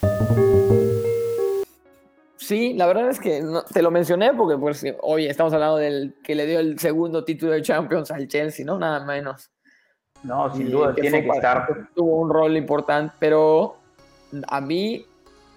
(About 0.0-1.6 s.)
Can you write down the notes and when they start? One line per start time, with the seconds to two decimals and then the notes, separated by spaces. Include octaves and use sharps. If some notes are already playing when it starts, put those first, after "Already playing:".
0.03 G2 D#5
0.20 A2
0.30 A#2
0.36 A2 G4
0.53 G2
0.70 A2 A#4
1.04 A#4
1.38 G4